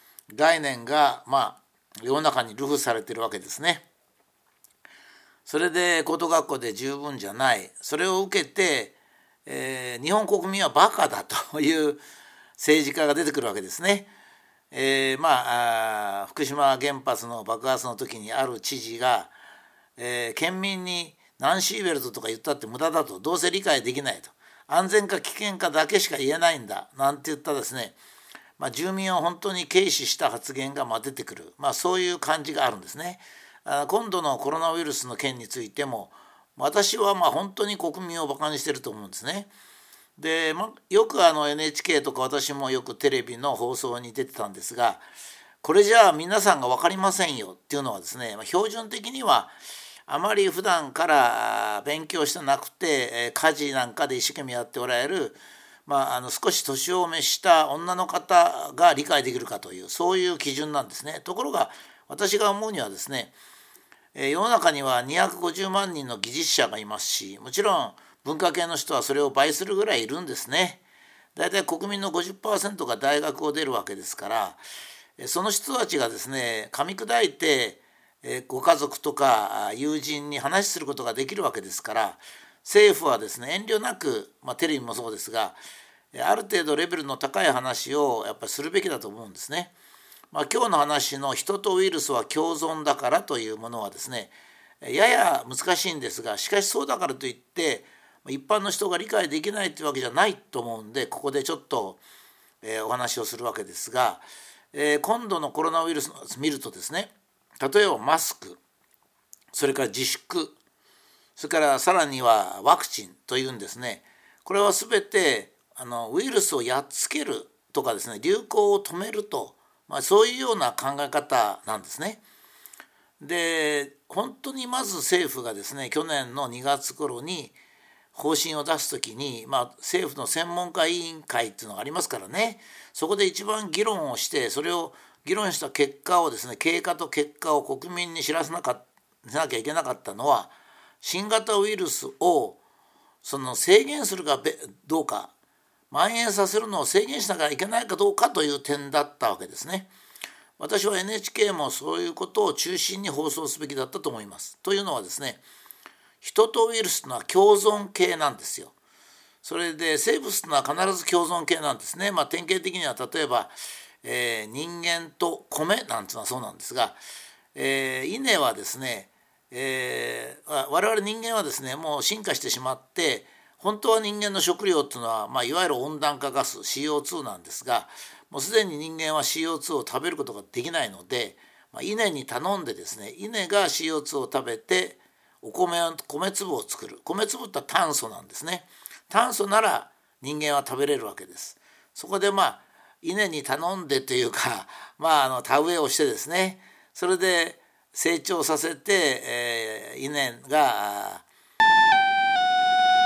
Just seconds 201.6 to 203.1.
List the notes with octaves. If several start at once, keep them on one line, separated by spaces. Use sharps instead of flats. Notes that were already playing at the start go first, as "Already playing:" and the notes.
Already playing: A5
G5
F#5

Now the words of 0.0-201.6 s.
概念がまあ世の中に流布されてるわけですね。それで高等学校で十分じゃない。それを受けて、えー、日本国民はバカだという政治家が出てくるわけですね。えー、まあ福島原発の爆発の時にある知事が、えー、県民にナンシーベルトとか言ったって無駄だと。どうせ理解できないと。安全か危険かだけしか言えないんだ。なんて言ったですね。まあ、住民を本当に軽視した発言がま出てくる、まあ、そういう感じがあるんですね。今度のコロナウイルスの件についても私はま本当に国民をバカにしてると思うんですね。で、まよくあの NHK とか私もよくテレビの放送に出てたんですが これじゃあ皆さんが分かりませんよっていうのはですね、ま、標準的にはあまり普段から勉強してなくて家事なんかで一生懸命やっておられるまあ、あの少し年を召した女の方が理解できるかというそういう基準なんですね。ところが私が思うにはですね 世の中には250万人の技術者がいますしもちろん 文化系の人はそれを倍するぐらいいるんですね。大体国民の50%が大学を出るわけですから その人たちがですね噛み砕いてご家族とか友人に話することができるわけですから政府はですね遠慮なく、まあ、テレビもそうですがある程度レベルの高い話をやっぱりするべきだと思うんですね。まあ、今日の話の人とウイルスは共存だからというものはですねやや難しいんですがしかしそうだからといって一般の人が理解できないというわけじゃないと思うんでここでちょっと、えー、お話をするわけですが、えー、今度のコロナウイルスを見るとですね例えばマスクそれから自粛それからさらにはワクチンというんですねこれは全てあのウイルスをやっつけるとかですね流行を止めると、まあ、そういうような考え方なんですね。で本当にまず政府がですね去年の2月頃に 方針を出す時に、まあ、政府の専門家委員会っていうのがありますからねそこで一番議論をしてそれを議論した結果をですね経過と結果を国民に知らせなかなきゃいけなかったのは新型ウイルスをその制限するかどうか蔓延させるのを制限しなきゃいけないかどうかという点だったわけですね。私は NHK もそういうことを中心に放送すべきだったと思います。というのはですね人とウイルスというのは共存系なんですよ。それで生物というのは必ず共存系なんですね。まあ、典型的には例えば、えー、人間と米なんていうのはそうなんですが、えー、稲はですねえー、我々人間はですねもう進化してしまって 本当は人間の食料っていうのは、まあ、いわゆる温暖化ガス CO2 なんですが もうすでに人間は CO2 を食べることができないので、まあ、稲に頼んでですね稲が CO2 を食べて お米米粒を作る。米粒って炭素なんですね。炭素なら人間は食べれるわけです。そこでまあ稲に頼んでというかまああの田植えをしてですねそれで成長させて、えー、稲が、